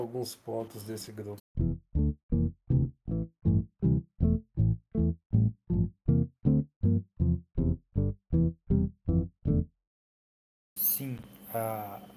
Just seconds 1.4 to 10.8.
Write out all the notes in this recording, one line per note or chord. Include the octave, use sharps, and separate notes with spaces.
F1 E2 E3
D2 D3 A3
F1 F2 E3 A#3
E1 D2 C3 E3
A1 A2 E3
A1 G2 E3 A3
D2 C3 E3 G3
E1 E2 E3 A3
A1 A2 E3
E2 E3 A3
A1 A2 G3
A1 G2 F3
E2 C3 E3 A#3
D2 D3 A3 C4
G2 F3 A#3
E2 C3 F3
F1 E2 C3
G1 G2 D3
F1 E2 E3
E1 E2 C3 G3
G1 F2 E3
F1 E2 D3 A3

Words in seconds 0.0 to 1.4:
alguns pontos desse grupo.